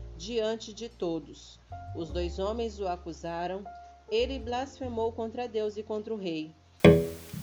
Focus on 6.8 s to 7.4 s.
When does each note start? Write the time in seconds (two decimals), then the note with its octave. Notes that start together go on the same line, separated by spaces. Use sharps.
6.85 E2